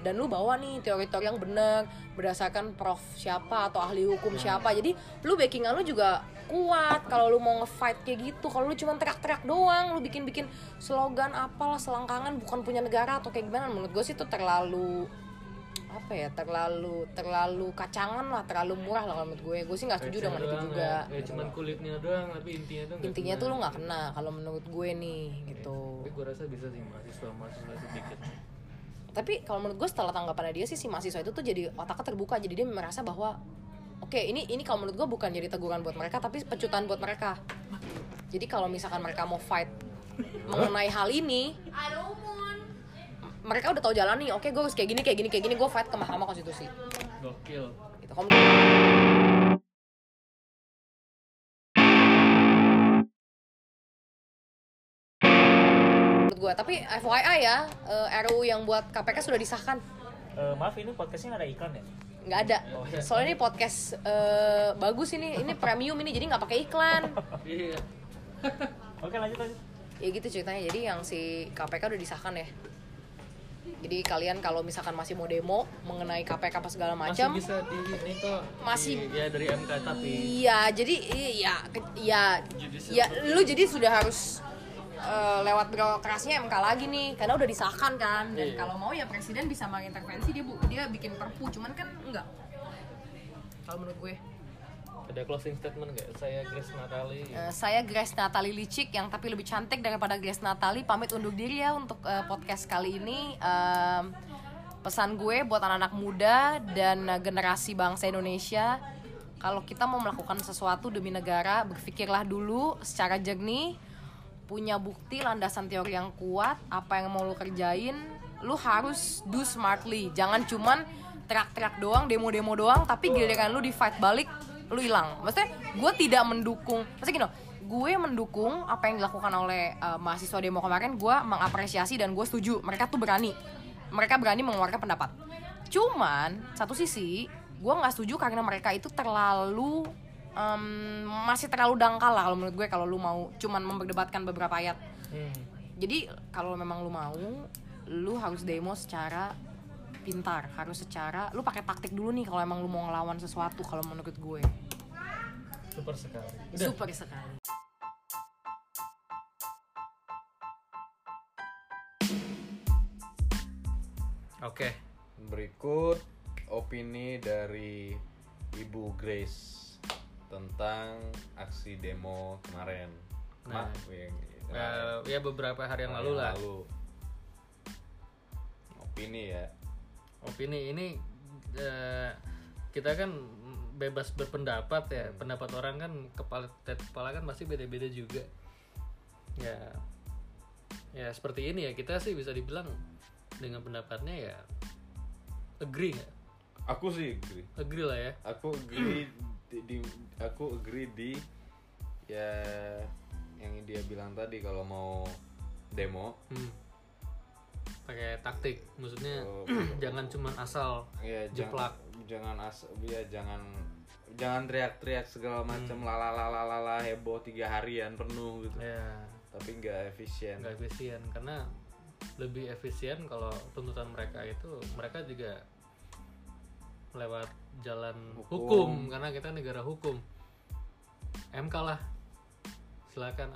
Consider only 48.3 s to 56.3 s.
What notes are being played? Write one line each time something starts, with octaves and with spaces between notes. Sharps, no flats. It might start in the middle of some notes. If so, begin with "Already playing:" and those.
F#3 A#3 D4 G4 A#4
A3 C#4 E4 G4
F#3 A#3 C#4 F4